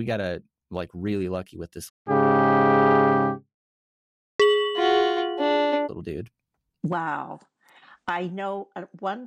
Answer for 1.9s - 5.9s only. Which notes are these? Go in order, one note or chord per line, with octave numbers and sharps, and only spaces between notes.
G#2 C#3 G4
G#4 F#7
F4 F#4
D4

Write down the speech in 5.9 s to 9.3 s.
little dude. Wow. I know uh, one